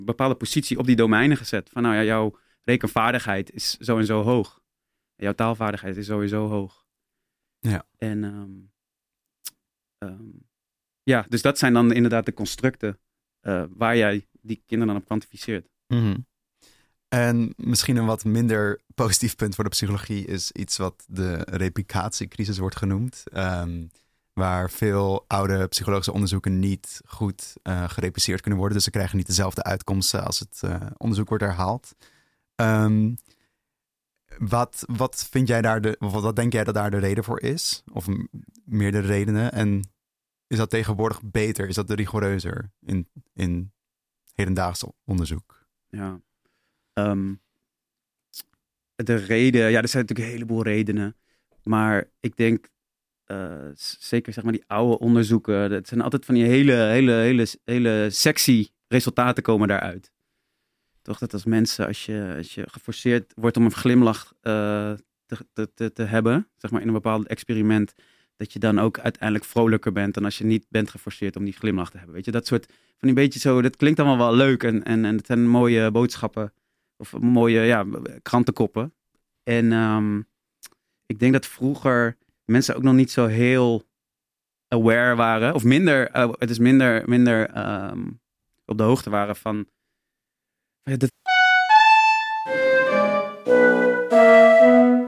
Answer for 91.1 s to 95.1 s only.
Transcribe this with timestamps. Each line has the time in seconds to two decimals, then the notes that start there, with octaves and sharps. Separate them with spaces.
91.28 F#5
91.70 A5
92.49 C5
92.90 G#3 D5
93.47 B1 B4
94.12 A#3 E5
94.61 B3